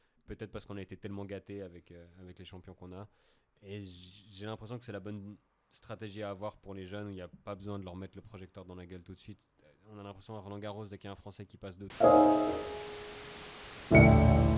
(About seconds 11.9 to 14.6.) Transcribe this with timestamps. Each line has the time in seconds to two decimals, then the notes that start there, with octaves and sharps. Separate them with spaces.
12.00 D#4 G#4 C5 C#5 E5 F5
12.47 G#4
13.91 D#1 A1 D3 E5 G5 C#7